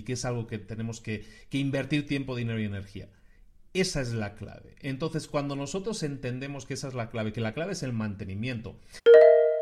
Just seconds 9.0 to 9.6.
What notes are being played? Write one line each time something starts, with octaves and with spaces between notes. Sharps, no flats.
A#4
D#5
E5